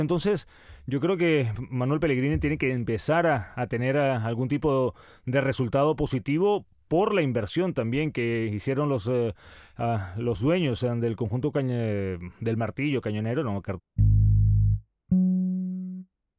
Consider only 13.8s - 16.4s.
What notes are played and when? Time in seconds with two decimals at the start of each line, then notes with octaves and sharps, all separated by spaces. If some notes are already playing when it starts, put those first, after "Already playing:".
13.98 G#1
15.11 F#3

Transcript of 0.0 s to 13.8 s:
Entonces, yo creo que Manuel Pellegrini tiene que empezar a tener algún tipo de resultado positivo por la inversión también que hicieron los, eh, ah, los dueños eh, del conjunto del martillo cañonero, no,